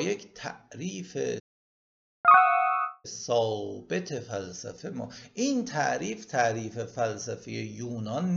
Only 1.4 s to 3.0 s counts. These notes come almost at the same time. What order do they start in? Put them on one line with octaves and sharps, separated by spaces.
F5 D#6 C#6 F#5 E6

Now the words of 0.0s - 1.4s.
یک تعریف